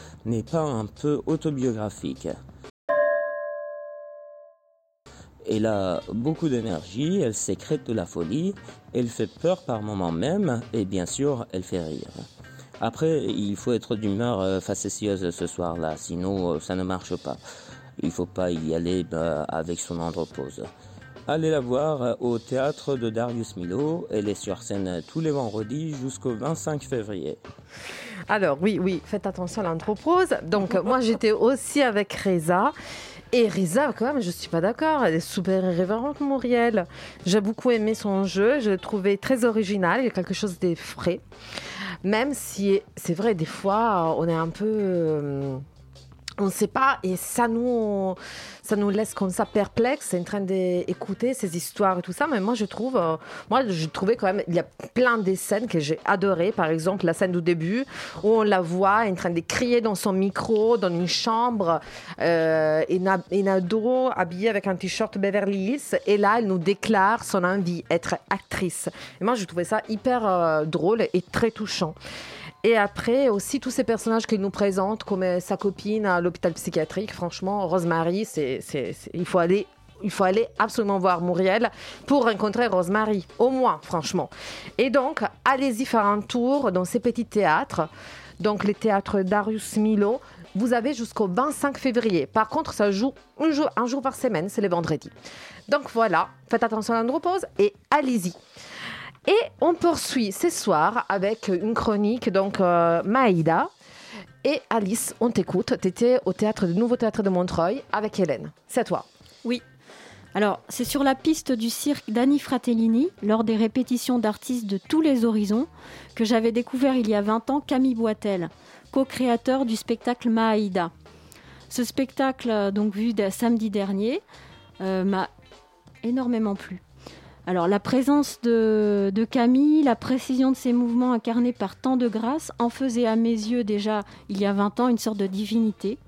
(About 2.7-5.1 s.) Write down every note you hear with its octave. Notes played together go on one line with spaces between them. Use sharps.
D5 E5 C6 G#6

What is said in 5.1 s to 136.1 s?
Elle a beaucoup d'énergie, elle sécrète de la folie, elle fait peur par moments même, et bien sûr, elle fait rire. Après, il faut être d'humeur euh, facétieuse ce soir-là, sinon euh, ça ne marche pas. Il faut pas y aller euh, avec son andropause. Allez la voir euh, au théâtre de Darius Milo. Elle est sur scène tous les vendredis jusqu'au 25 février. Alors oui, oui, faites attention à l'anthropose. Donc moi j'étais aussi avec Reza. Et Reza, quand même, je suis pas d'accord. Elle est super irrévérente, Muriel. J'ai beaucoup aimé son jeu. Je l'ai trouvé très original. Il y a quelque chose de frais. Même si c'est vrai, des fois, on est un peu. On ne sait pas et ça nous ça nous laisse comme ça perplexe en train d'écouter ces histoires et tout ça. Mais moi je trouve euh, moi je trouvais quand même il y a plein de scènes que j'ai adorées. Par exemple la scène du début où on la voit en train de crier dans son micro dans une chambre euh, une, ado habillée avec un t-shirt Beverly Hills. Et là elle nous déclare son envie être actrice. Et moi je trouvais ça hyper euh, drôle et très touchant et après, aussi, tous ces personnages qu'il nous présente, comme euh, sa copine à l'hôpital psychiatrique, franchement, Rosemary, c'est, c'est- il, faut aller, il faut aller absolument voir Muriel pour rencontrer Rosemary, au moins, franchement. Et donc, allez-y faire un tour dans ces petits théâtres, donc les théâtres Darius Milo. Vous avez jusqu'au 25 février. Par contre, ça joue un jour, un jour par semaine, c'est les vendredis. Donc voilà, faites attention à l'andropause et allez-y. Et on poursuit ce soir avec une chronique, donc euh, Maïda. Et Alice, on t'écoute. Tu étais au théâtre, du Nouveau Théâtre de Montreuil avec Hélène. C'est à toi. Oui. Alors, c'est sur la piste du cirque d'Annie Fratellini, lors des répétitions d'artistes de tous les horizons, que j'avais découvert il y a 20 ans Camille Boitel, co-créateur du spectacle Maïda. Ce spectacle, euh, donc vu samedi dernier, euh, m'a énormément plu. Alors, la présence de, Camille, la précision de ses mouvements incarnés par tant de grâce, en faisait à mes yeux déjà, il y a 20 ans, une sorte de divinité.